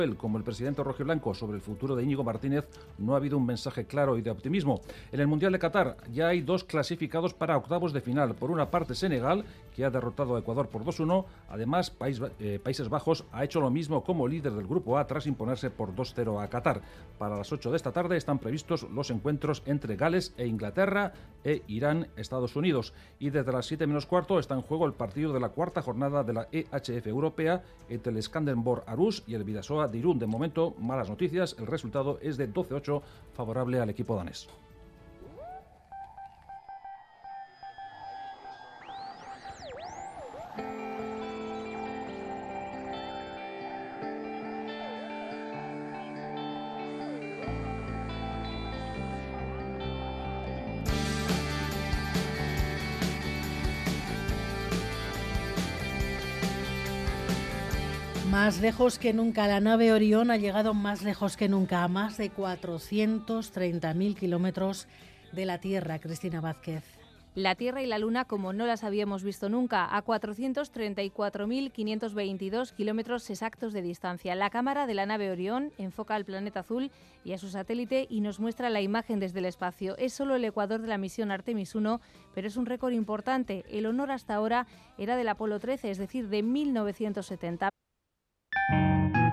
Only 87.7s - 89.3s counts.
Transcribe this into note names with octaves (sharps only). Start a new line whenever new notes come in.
G5 A6
C#2 F#2 D#4
A#2 D3 E3 G#5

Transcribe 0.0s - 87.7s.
él como el presidente rojiblanco sobre el futuro de Íñigo Martínez, no ha habido un mensaje claro y de optimismo. En el Mundial de Qatar ya hay dos clasificados para octavos de final. Por una parte Senegal, que ha derrotado a Ecuador por 2-1. Además, eh, Países Bajos ha hecho lo mismo como líder del Grupo A tras imponerse por 2-0 a Qatar. Para las 8 de esta tarde están previstos los encuentros entre Gales e Inglaterra e Irán, Estados Unidos. Y desde las 7 menos cuarto está en juego el partido de la cuarta jornada de la EHF europea entre el Skanderborg Arus y el Vidasoa de Irún. De momento, malas noticias, el resultado es de 12-8 favorable al equipo danés. Más lejos que nunca, la nave Orión ha llegado más lejos que nunca, a más de 430.000 kilómetros de la Tierra. Cristina Vázquez. La Tierra y la Luna como no las habíamos visto nunca, a 434.522 kilómetros exactos de distancia. La cámara de la nave Orión enfoca al planeta azul y a su satélite y nos muestra la imagen desde el espacio. Es solo el ecuador de la misión Artemis 1, pero es un récord importante. El honor hasta ahora era del Apolo 13, es decir, de 1970.